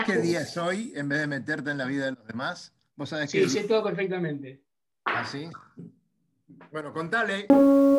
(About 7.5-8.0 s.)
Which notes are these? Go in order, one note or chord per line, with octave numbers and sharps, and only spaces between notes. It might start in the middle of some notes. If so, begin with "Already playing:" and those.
Already playing: C#4